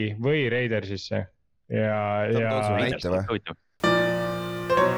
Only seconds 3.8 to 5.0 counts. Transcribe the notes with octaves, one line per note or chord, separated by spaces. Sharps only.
A#2 F3 D5
C5
B2 F#3 C#5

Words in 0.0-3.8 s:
või Raidersisse ja, ja toon sulle näite või?